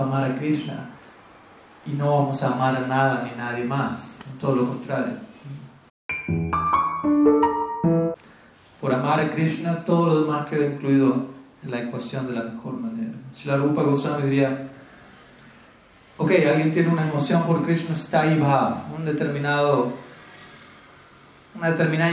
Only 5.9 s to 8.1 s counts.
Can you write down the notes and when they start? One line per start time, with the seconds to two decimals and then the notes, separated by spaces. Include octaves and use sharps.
6.09 D7
6.29 E2
6.53 D6
6.73 C#6
7.04 D4
7.26 A4
7.43 A#5
7.84 E3